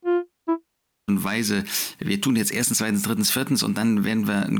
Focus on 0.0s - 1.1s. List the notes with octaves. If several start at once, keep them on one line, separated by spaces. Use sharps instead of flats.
F4
E4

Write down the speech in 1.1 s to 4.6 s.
und Weise, wir tun jetzt erstens, zweitens, drittens, viertens und dann werden wir ein